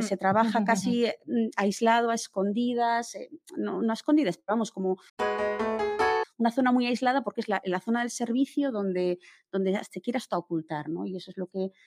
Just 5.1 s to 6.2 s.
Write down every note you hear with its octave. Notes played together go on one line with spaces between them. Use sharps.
G#3 F#4 B4 D#5 G#5
G#3
A3
G#4
F#4 A4 B4 D#5 G#5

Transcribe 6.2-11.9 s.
una zona muy aislada porque es la, la zona del servicio donde, donde se quiere hasta ocultar, ¿no? Y eso es lo que,